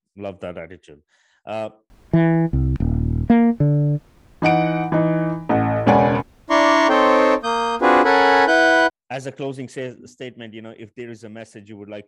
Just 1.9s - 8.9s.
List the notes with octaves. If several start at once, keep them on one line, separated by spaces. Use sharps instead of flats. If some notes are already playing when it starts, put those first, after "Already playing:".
E3
C2
D#1
A#3
D3
E3 D#4 F#5 D7
E3 D#4
A1 F#5
E1 C#2 C#4 D5 F#5 G#5
D4 E4 D5 A#5 C6 C#6
C4 D#4 A4 C5 C#5 G5
A#3 D#6 G6
C4 D4 F4 F#4 G#4 B4
C#4 A4 A#4 F#5 G#5 B5
E4 B4 F#5 F#6 G6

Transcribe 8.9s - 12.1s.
as a closing say, statement you know if there is a message you would like